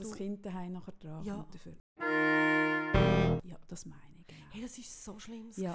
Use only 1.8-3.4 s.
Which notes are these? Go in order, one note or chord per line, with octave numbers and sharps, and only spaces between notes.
D#3 F4 A#4
E1 G3